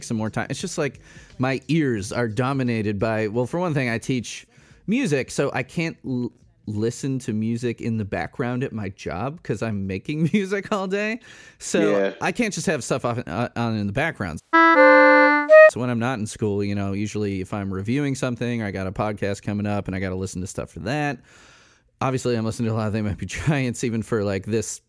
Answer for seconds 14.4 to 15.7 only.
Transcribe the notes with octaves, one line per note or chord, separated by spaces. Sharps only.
E4
D4 C5
D#5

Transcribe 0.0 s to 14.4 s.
some more time. It's just like my ears are dominated by. Well, for one thing, I teach music, so I can't listen to music in the background at my job because I'm making music all day. So Yeah. I can't just have stuff off, uh, on in the background.